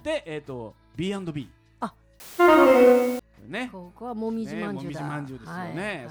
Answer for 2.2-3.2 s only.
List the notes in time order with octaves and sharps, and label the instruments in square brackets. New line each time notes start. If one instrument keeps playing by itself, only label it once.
[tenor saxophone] F4
D#4
C#4
C4
B3